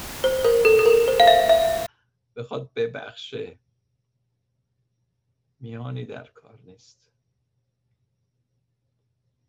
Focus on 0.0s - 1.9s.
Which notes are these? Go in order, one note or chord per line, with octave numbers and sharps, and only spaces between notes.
C5
A#4
A4
A4
A#4
C5
F5
E5
E5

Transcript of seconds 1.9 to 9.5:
بخواد ببخشه. میانی در کار نیست.